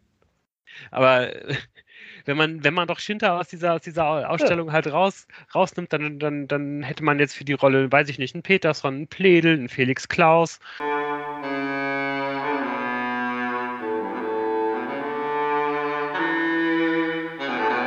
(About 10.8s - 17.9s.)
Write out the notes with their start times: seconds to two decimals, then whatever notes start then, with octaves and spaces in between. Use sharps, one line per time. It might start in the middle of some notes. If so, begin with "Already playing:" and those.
Already playing: D3
11.42 C#3
12.43 D3
12.52 C#3
12.62 B2
13.81 A2
14.00 G2
14.13 B2
14.20 A2
14.74 B2
14.87 C#3
15.00 D3
16.14 F#3
16.19 E3
17.39 C#3
17.49 B2
17.58 A2
17.69 B2